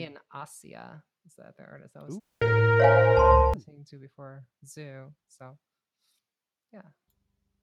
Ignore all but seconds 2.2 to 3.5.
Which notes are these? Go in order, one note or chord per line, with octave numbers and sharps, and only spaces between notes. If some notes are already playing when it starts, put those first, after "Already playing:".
A2 A#4
C5 C#5 F5 G#5
C#2 A5 C6